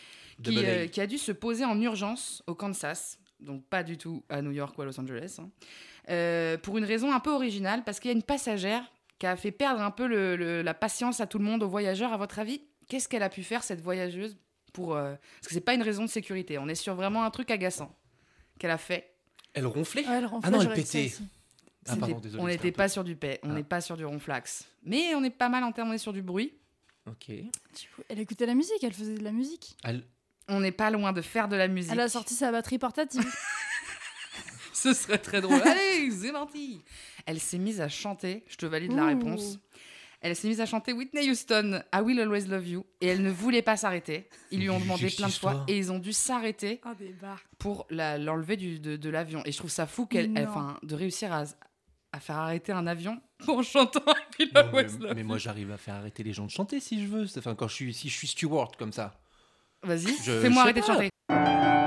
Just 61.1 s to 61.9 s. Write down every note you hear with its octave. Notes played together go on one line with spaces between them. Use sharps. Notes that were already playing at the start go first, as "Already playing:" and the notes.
F2 D3 F#5
G5
D3 F#5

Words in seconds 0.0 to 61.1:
qui, Double A. euh, qui a dû se poser en urgence au Kansas, donc pas du tout à New York ou à Los Angeles, hein, euh, pour une raison un peu originale, parce qu'il y a une passagère qui a fait perdre un peu le- le- la patience à tout le monde, aux voyageurs. À votre avis, qu'est-ce qu'elle a pu faire, cette voyageuse pour, euh, Parce que c'est pas une raison de sécurité, on est sur vraiment un truc agaçant qu'elle a fait. Elle ronflait? Ouais, le renfort, Ah non, elle pétait. Ah, C'était- pardon, désolé. on n'était peu- pas sur du paix, on Ah. n'est pas sur du ronflax. Mais on est pas mal en termes, on est sur du bruit. Ok. Elle écoutait la musique, elle faisait de la musique. Elle- On n'est pas loin de faire de la musique. Elle a sorti sa batterie portative. Ce serait très drôle. Allez, c'est parti. Elle s'est mise à chanter, je te valide la réponse. Elle s'est mise à chanter Whitney Houston, I Will Always Love You, et elle ne voulait pas s'arrêter. Ils lui ont demandé Juste plein de fois, histoire. et ils ont dû s'arrêter Ah, des bars. pour l'enlever de, de l'avion. Et je trouve ça fou qu'elle, enfin, de réussir à, à faire arrêter un avion en chantant I Non, mais, Love mais You. moi, j'arrive à faire arrêter les gens de chanter si je veux. Enfin, quand je suis, si je suis steward comme ça. Vas-y, Je- fais-moi arrêter de chanter.